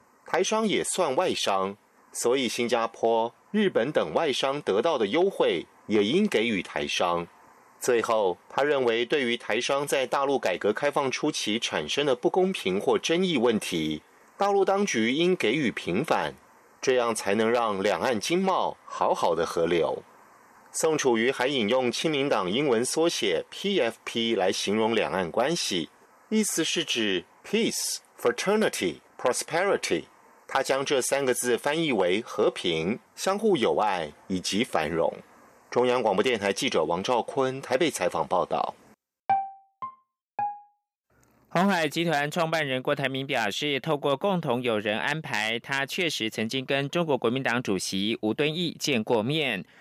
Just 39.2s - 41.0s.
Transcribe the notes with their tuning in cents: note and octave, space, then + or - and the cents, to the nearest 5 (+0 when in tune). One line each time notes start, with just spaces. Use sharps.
G5 -5
C6 +10
G#5 -15